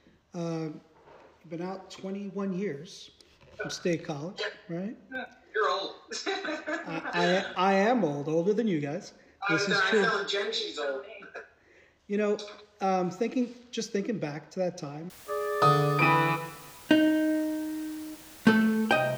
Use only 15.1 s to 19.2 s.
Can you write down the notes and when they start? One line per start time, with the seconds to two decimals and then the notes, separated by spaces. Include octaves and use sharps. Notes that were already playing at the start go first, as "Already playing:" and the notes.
15.28 G#4 D5
15.62 D3 D#6
15.99 E3 C4 B4 D7 D#7
16.91 D#4
18.47 A3 A4
18.91 C2 D#5 G5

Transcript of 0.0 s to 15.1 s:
Uh, been out 21 years from State College, right? You're old. I, I I am old, older than you guys. This is I true. found Jen. She's old. You know, um, thinking just thinking back to that time.